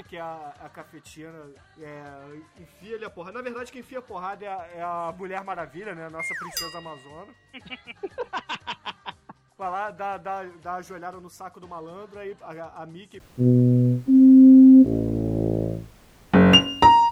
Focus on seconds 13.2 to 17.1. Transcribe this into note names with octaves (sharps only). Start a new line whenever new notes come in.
B2
C4
A1
F#1
F7
A#5